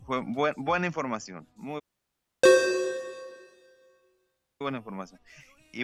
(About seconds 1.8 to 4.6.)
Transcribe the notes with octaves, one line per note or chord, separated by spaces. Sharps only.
F#4 C5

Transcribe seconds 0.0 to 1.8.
fue buen- buena información, muy